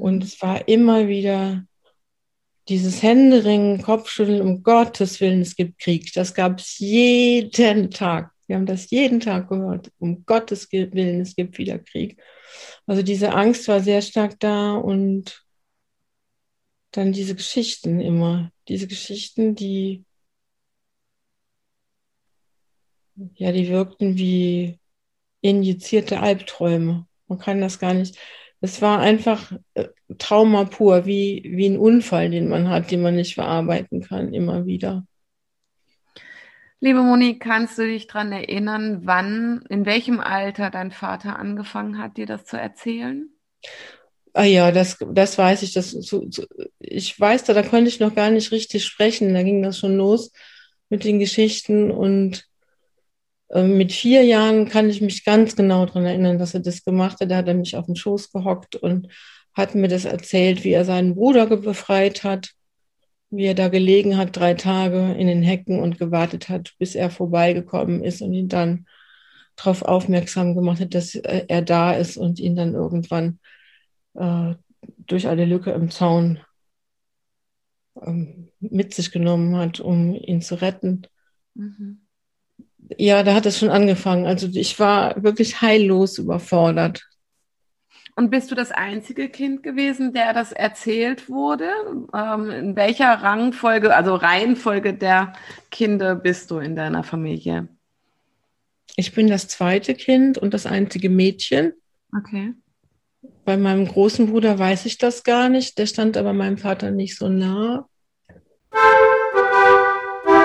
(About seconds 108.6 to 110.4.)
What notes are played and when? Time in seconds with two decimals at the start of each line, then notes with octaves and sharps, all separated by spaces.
108.74 A4 C5
109.34 G4 B4
109.50 G4 B4
110.26 E4 G4